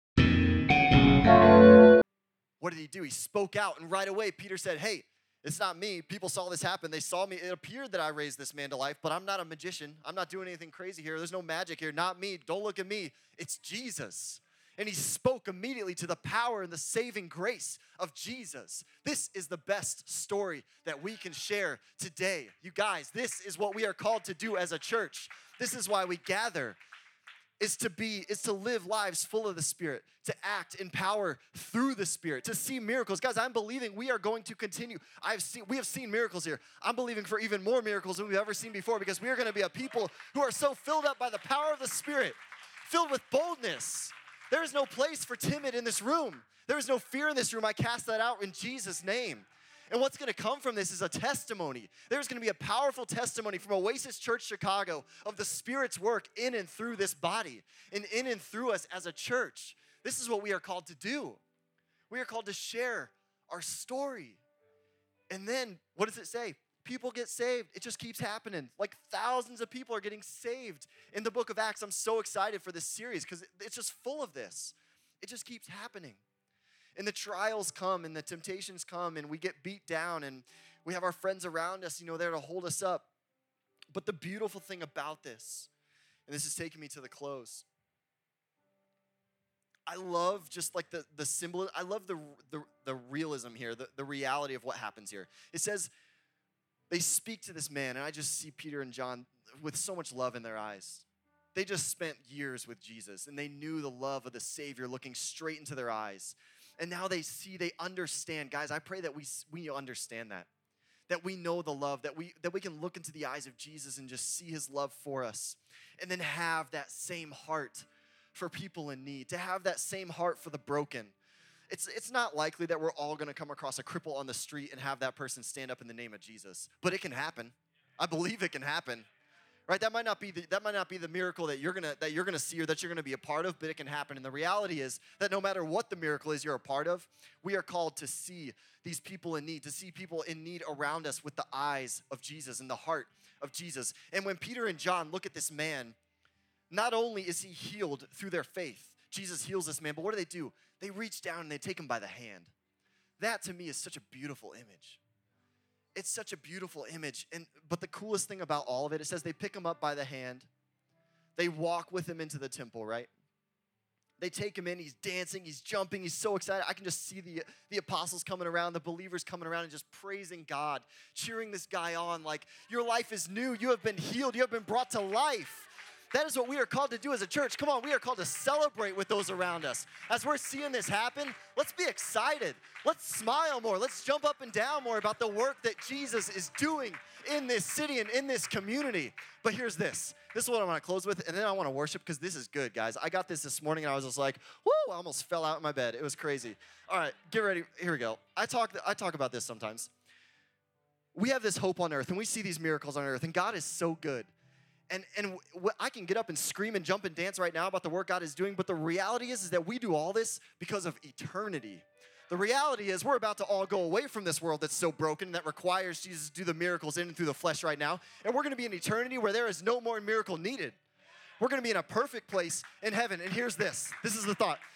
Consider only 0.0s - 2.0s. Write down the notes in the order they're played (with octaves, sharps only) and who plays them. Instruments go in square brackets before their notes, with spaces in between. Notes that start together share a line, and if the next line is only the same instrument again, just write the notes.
[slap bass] F2 A#2 D#3
[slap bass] C#3 [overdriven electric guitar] F#5
[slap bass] F#1 B1 A2 [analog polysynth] C#3
[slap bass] F#2 [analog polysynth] A3 F4 C#5
[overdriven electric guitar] B4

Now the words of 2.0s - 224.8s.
What did he do? He spoke out, and right away, Peter said, Hey, it's not me. People saw this happen. They saw me. It appeared that I raised this man to life, but I'm not a magician. I'm not doing anything crazy here. There's no magic here. Not me. Don't look at me. It's Jesus. And he spoke immediately to the power and the saving grace of Jesus. This is the best story that we can share today. You guys, this is what we are called to do as a church. This is why we gather is to be is to live lives full of the spirit to act in power through the spirit to see miracles. Guys i'm believing we are going to continue. I've seen we have seen miracles here. I'm believing for even more miracles than we've ever seen before because we are going to be a people who are so filled up by the power of the spirit filled with boldness. There is no place for timid in this room. There is no fear in this room. I cast that out in jesus name and what's going to come from this is a testimony. There's going to be a powerful testimony from Oasis Church Chicago of the Spirit's work in and through this body and in and through us as a church. This is what we are called to do. We are called to share our story. And then, what does it say? People get saved. It just keeps happening. Like thousands of people are getting saved in the book of Acts. I'm so excited for this series because it's just full of this. It just keeps happening and the trials come and the temptations come and we get beat down and we have our friends around us, you know, there to hold us up. But the beautiful thing about this, and this is taking me to the close, I love just like the, the symbol, I love the, the, the realism here, the, the reality of what happens here. It says, they speak to this man, and I just see Peter and John with so much love in their eyes. They just spent years with Jesus, and they knew the love of the Savior looking straight into their eyes and now they see, they understand. Guys, I pray that we, we understand that. That we know the love, that we, that we can look into the eyes of Jesus and just see his love for us, and then have that same heart for people in need, to have that same heart for the broken. It's, it's not likely that we're all gonna come across a cripple on the street and have that person stand up in the name of Jesus, but it can happen. I believe it can happen right? That might not be the, that might not be the miracle that you're gonna that you're gonna see or that you're gonna be a part of but it can happen. And the reality is that no matter what the miracle is you're a part of we are called to see these people in need to see people in need around us with the eyes of jesus and the heart of jesus. And when peter and john look at this man not only is he healed through their faith jesus heals this man but what do they do? They reach down and they take him by the hand. That to me is such a beautiful image it's such a beautiful image. And but the coolest thing about all of it, it says they pick him up by the hand. They walk with him into the temple, right? They take him in, he's dancing, he's jumping, he's so excited. I can just see the, the apostles coming around, the believers coming around and just praising God, cheering this guy on like, Your life is new, you have been healed, you have been brought to life. That is what we are called to do as a church. Come on, we are called to celebrate with those around us. As we're seeing this happen, let's be excited. Let's smile more. Let's jump up and down more about the work that Jesus is doing in this city and in this community. But here's this. This is what I want to close with, and then I want to worship because this is good, guys. I got this this morning and I was just like, whoo, I almost fell out of my bed. It was crazy. All right, get ready. Here we go. I talk, I talk about this sometimes. We have this hope on earth and we see these miracles on earth, and God is so good. And, and I can get up and scream and jump and dance right now about the work God is doing, but the reality is, is that we do all this because of eternity. The reality is, we're about to all go away from this world that's so broken that requires Jesus to do the miracles in and through the flesh right now. And we're gonna be in eternity where there is no more miracle needed. We're gonna be in a perfect place in heaven. And here's this this is the thought.